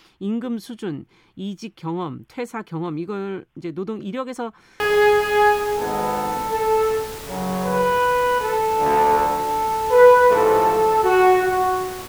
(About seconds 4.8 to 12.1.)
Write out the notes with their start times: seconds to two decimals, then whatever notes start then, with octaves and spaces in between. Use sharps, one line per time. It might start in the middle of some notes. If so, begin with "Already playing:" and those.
Already playing: G#4
5.77 G#1 G#2 G#3 B3 A4
6.52 A4
7.27 F#2 C#3 F#3
7.65 B4
8.40 A4
8.78 D2 D3 F3 A3
9.16 A4
9.91 B4
10.28 A1 G#2 F3 A3 A4
11.03 F#4
11.42 F#4